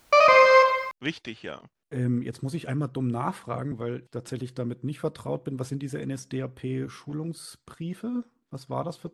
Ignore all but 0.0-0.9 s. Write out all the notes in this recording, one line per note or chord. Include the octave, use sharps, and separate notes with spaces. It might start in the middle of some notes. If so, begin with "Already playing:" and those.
D5
D#5
C5